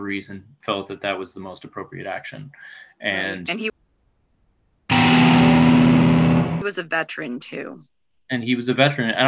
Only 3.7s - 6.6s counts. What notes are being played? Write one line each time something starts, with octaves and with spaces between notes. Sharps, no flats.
E2 C3 E3 B3 G5 A#5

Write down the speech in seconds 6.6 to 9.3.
was a veteran too. And he was a veteran. And